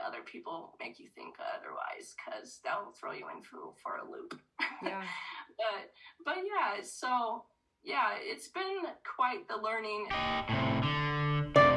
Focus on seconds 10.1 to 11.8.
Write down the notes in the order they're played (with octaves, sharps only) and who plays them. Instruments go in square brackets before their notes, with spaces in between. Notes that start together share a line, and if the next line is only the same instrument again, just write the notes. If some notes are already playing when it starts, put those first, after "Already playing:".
[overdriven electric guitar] G4 D#5
A2 C3
D3
[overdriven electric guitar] F2 C3 [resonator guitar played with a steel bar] D5